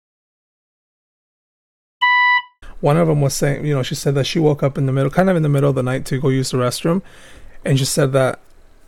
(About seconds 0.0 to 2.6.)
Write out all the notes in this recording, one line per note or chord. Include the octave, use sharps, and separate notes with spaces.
B5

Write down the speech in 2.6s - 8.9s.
one of them was saying, you know, she said that she woke up in the middle, kind of in the middle of the night to go use the restroom, and she said that,